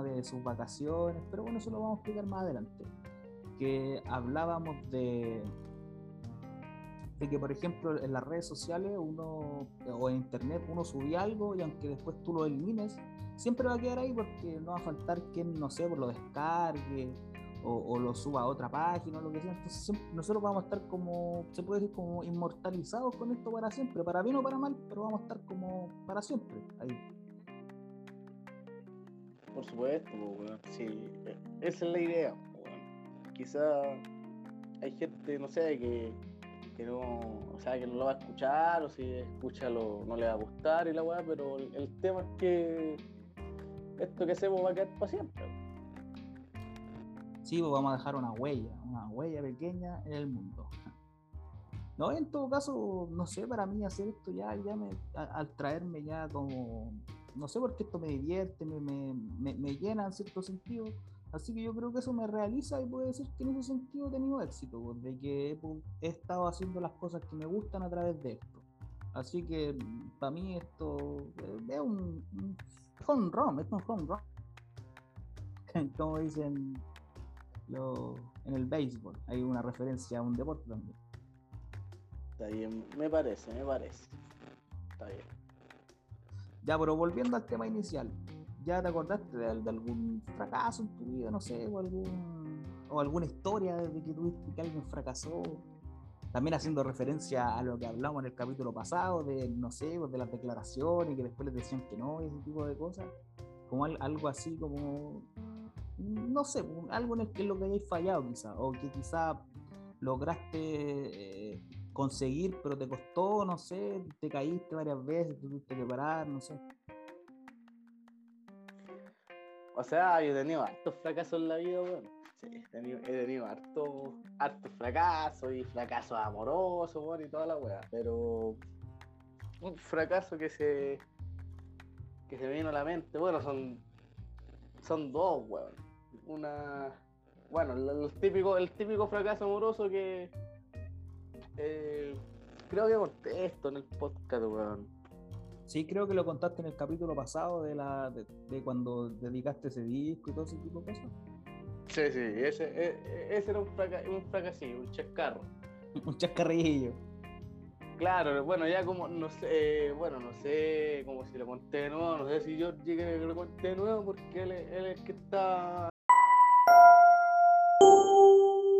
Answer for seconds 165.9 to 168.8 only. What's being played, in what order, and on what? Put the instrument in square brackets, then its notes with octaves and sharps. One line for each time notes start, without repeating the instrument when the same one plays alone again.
[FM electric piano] B5
F5
G4